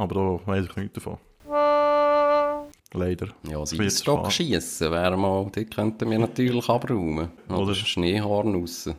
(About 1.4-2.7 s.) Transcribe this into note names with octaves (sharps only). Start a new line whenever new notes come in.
D4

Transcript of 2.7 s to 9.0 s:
Leider. Ja, Eisstockschiessen wäre mal, die könnten wir natürlich abräumen. Oder, Oder- Schneehorn raus.